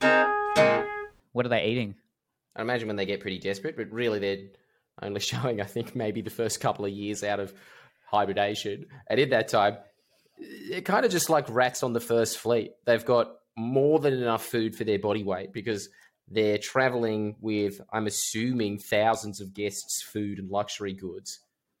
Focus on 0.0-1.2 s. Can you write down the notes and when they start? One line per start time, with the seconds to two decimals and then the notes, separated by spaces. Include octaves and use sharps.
0.01 C4 D#4 G#4 A#4
0.56 A#2 G#3 C4 D#4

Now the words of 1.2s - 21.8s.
What are they eating? I imagine when they get pretty desperate, but really they're only showing, I think, maybe the first couple of years out of hibernation. And in that time, they're kind of just like rats on the first fleet. They've got more than enough food for their body weight because they're traveling with, I'm assuming, thousands of guests' food and luxury goods.